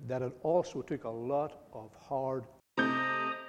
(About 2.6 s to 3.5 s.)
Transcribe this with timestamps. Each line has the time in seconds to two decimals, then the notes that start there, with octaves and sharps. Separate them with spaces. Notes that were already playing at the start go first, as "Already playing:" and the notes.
2.77 C3 A3 D#5 A#5 D#6 G6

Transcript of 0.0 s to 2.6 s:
that it also took a lot of hard